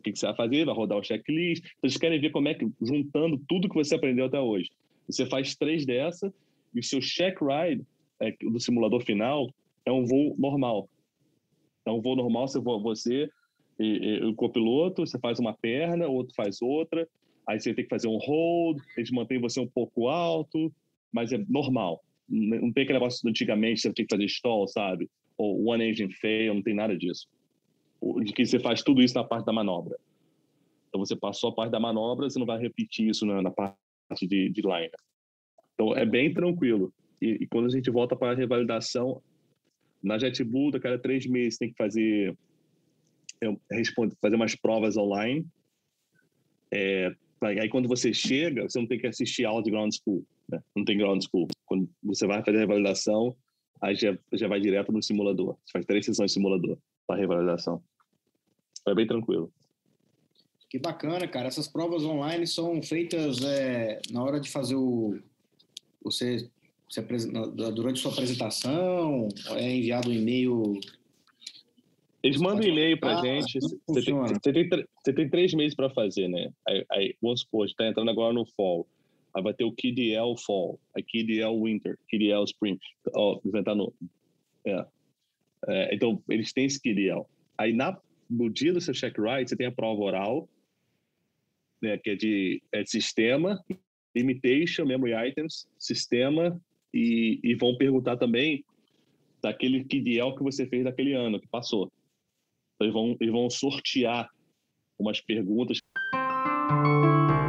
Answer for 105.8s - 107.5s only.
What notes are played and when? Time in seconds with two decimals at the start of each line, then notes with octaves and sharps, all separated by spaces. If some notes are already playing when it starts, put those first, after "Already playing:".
105.96 G6
106.13 C4
106.30 E6
106.45 D4
106.69 D3
106.85 C#6
107.03 E4
107.28 C2